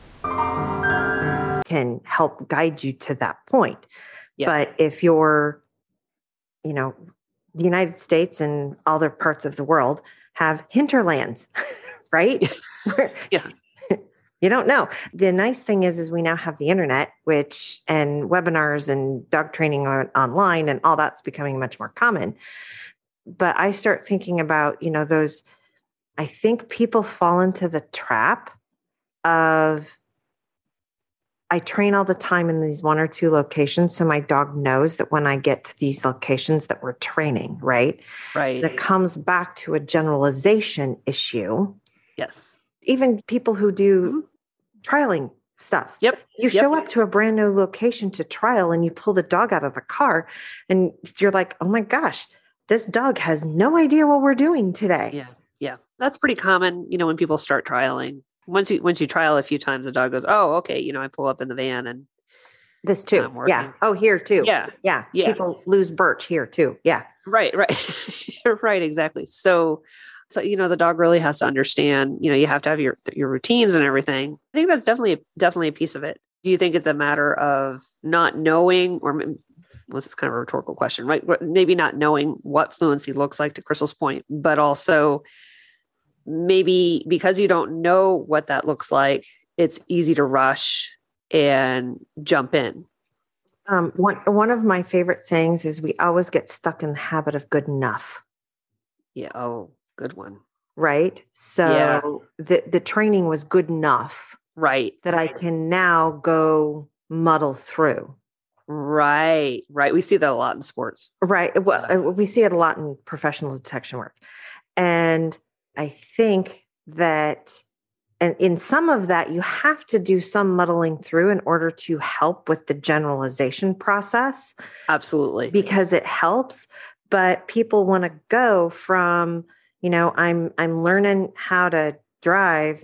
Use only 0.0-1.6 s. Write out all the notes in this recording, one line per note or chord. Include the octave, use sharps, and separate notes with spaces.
F2 D6
C6
A#5 D6
D3 G3
G6
F2 F6 G#6
D3 G3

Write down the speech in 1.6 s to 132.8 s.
can help guide you to that point. Yeah. But if you're, you know, the United States and other parts of the world have hinterlands, right? Yeah. You don't know. The nice thing is, is we now have the internet, which and webinars and dog training on, online and all that's becoming much more common. But I start thinking about, you know, those I think people fall into the trap of I train all the time in these one or two locations. So my dog knows that when I get to these locations that we're training, right? Right. And it comes back to a generalization issue. yes. Even people who do mm-hmm. trialing stuff. Yep. You Yep. show up to a brand new location to trial and you pull the dog out of the car and you're like, oh my gosh, this dog has no idea what we're doing today. Yeah. Yeah. That's pretty common, you know, when people start trialing. Once you once you trial a few times, the dog goes, "Oh, okay." You know, I pull up in the van and This too. Yeah. Oh, here too. yeah, Yeah. Yeah. People lose birch here too. Yeah. Right, right. right, exactly. So so you know the dog really has to understand, you know, you have to have your your routines and everything. I think that's definitely definitely a piece of it. Do you think it's a matter of not knowing or well, this is kind of a rhetorical question, right? Maybe not knowing what fluency looks like to Crystal's point, but also maybe because you don't know what that looks like, it's easy to rush and jump in. Um, one one of my favorite sayings is we always get stuck in the habit of good enough. Yeah. Oh, good one. Right. So Yeah. the the training was good enough Right. that I can now go muddle through. Right. Right. We see that a lot in sports. Right. Well, uh, we see it a lot in professional detection work. And I think that and in some of that, you have to do some muddling through in order to help with the generalization process Absolutely. because it helps. But people want to go from, you know, I'm I'm learning how to drive